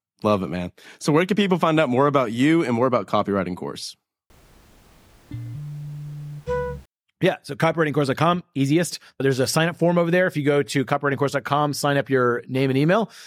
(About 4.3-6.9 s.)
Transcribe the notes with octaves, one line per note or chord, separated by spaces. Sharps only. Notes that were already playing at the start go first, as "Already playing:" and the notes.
A#2 D4
D3
C#2 D3 F#3 B4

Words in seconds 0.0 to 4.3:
Love it, man. So where can people find out more about you and more about copywriting course?